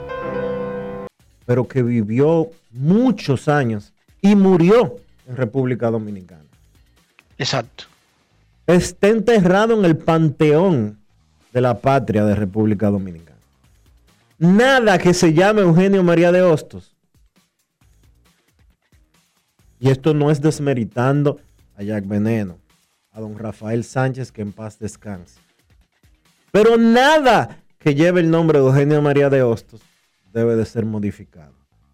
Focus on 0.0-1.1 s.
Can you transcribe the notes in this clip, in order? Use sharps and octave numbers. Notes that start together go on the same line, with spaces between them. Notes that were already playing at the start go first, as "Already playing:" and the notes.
Already playing: C#2 B4
C5
C3 E3 G3
B4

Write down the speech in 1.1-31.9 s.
pero que vivió muchos años y murió en República Dominicana. Exacto. Está enterrado en el panteón de la patria de República Dominicana. Nada que se llame Eugenio María de Hostos. Y esto no es desmeritando a Jack Veneno, a don Rafael Sánchez, que en paz descanse. Pero nada que lleve el nombre de Eugenio María de Hostos debe de ser modificado.